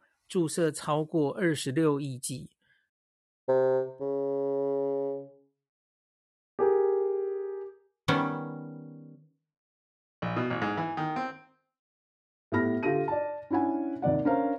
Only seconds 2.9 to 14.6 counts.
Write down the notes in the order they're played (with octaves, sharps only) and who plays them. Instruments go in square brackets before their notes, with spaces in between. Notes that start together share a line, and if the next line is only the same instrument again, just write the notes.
[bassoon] C3
C#3
[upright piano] G4 G#4 A#4
[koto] D#3 G3 B3 C#4
[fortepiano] A#1
B2
A1
G#2
E3
D#3
C4
[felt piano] A2 B3 G4 B5 F6 A#6
D3 F4 G4 A4 A#6 D#7
D5 A5
C#4 D4 E4 F#5 G#5
D#2 C3 D5 F#5
C#4 D4 A#4 C5 F5 A#5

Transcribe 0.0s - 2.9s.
注射超过二十六亿剂，